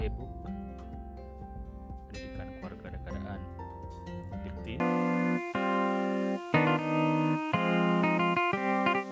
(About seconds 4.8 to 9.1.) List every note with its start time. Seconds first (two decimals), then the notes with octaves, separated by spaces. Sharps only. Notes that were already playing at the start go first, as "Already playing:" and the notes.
Already playing: F3 B3 D4 F4
5.55 G3 C4 F4
6.54 D#3 B3 D4 D#4
6.67 F4
6.79 D#4
7.53 F3 G#3 C4 F4
8.03 D#4
8.19 F4
8.37 F4
8.53 G3 C4 G4
8.86 F4
8.95 G4